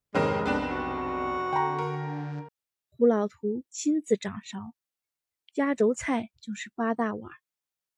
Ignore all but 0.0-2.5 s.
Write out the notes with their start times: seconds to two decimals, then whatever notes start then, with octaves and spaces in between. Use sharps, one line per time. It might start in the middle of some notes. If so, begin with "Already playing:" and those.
0.15 F1 G#2 D#3 G#3 C4 C#4 A#4
0.46 B1 B3 C4 D4
0.71 F#4
1.53 D3 G5 A#5
1.79 A#4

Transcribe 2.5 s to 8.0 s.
胡老图亲自掌勺，压轴菜就是八大碗，